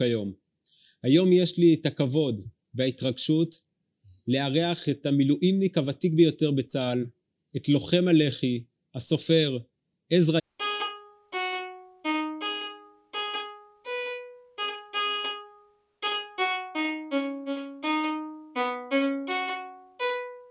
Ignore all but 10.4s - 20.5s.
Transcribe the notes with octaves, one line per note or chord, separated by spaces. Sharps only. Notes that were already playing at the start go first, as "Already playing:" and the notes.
G#4
F#4
D#4
G#4
G#4
B4
G#4
G#4
G#4
F#4
D#4
C#4
C#4
D#4
B3
C#4
F#4
B4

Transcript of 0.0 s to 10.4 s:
כיום. היום יש לי את הכבוד וההתרגשות לארח את המילואימניק הוותיק ביותר בצה"ל, את לוחם הלח"י, הסופר, עזרא